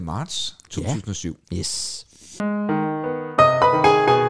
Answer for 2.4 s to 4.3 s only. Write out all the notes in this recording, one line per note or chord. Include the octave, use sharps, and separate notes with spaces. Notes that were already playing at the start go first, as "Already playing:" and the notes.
Already playing: G#3
D#3
B3
C3 D#5 D#6
B4 B5
D#3
G#4 G#5
B2 G#4 G#5